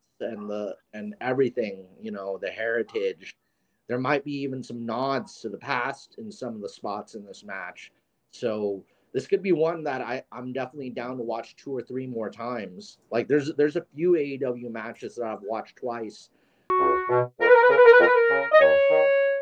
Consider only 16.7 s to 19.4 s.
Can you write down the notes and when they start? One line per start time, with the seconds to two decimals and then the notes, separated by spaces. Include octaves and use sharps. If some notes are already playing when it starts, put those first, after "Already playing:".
Already playing: F#4
16.80 C#2
17.09 B2
17.40 F2 A#4
17.48 B4
17.54 A#4
17.62 B4
17.69 C#3 A#4
17.78 B4
17.85 A#4
17.92 B4
18.00 F2 A#4
18.07 B4
18.15 A#4
18.30 C#3
18.52 D#5
18.60 D#2 C#5
18.90 D#3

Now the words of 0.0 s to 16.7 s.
and the and everything. You know, the heritage. There might be even some nods to the past in some of the spots in this match. So this could be one that I, I'm definitely down to watch two or three more times. Like there's there's a few AEW matches that I've watched twice,